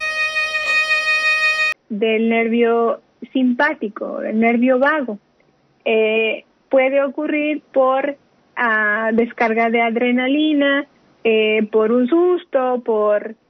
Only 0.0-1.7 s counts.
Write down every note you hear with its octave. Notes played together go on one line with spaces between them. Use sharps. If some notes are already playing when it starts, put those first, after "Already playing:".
Already playing: D#5
D#5